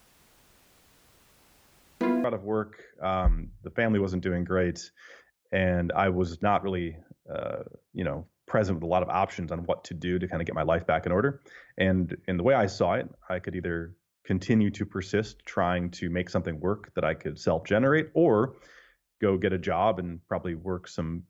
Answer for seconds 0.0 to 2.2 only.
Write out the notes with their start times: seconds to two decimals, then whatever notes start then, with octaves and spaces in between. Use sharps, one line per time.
2.01 B3 E4 F4 B4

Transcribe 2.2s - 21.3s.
out of work. Um, the family wasn't doing great, and I was not really, uh, you know, present with a lot of options on what to do to kind of get my life back in order. And in the way I saw it, I could either continue to persist trying to make something work that I could self-generate, or go get a job and probably work some